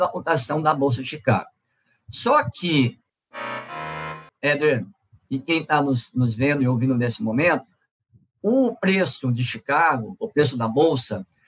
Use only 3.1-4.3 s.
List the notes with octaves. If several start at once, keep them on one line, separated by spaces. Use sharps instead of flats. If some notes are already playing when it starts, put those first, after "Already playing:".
B2 A3 C#4 D#4 D5
D#2 C4 F4 B4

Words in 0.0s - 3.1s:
a cotação da Bolsa de Chicago? Só que,